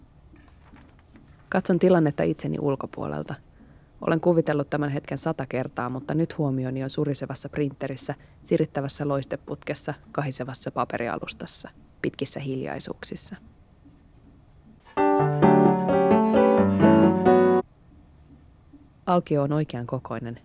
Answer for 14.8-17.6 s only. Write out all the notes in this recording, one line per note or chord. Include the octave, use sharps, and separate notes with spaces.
D4 G4
D3
F#3 A3 D4 G4
F#3
C#4 G4
A3
C#4 G4 B4
G2
E3 A3 C#4
F#3
B3 F#4 C#5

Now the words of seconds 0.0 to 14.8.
Katson tilannetta itseni ulkopuolelta– olen kuvitellut tämän hetken sata kertaa, mutta nyt huomioni on surisevassa printerissä, sirittävässä loisteputkessa, kahisevassa paperialustassa, pitkissä hiljaisuuksissa.